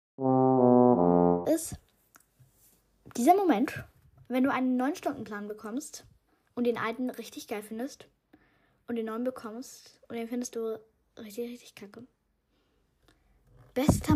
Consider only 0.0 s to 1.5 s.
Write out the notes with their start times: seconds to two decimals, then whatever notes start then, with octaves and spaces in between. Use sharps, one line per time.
0.21 C3
0.58 B2
0.95 F2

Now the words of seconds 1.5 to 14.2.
ist, dieser Moment, wenn du einen 9-Stunden-Plan bekommst und den alten richtig geil findest und den neuen bekommst und den findest du richtig, richtig kacke bester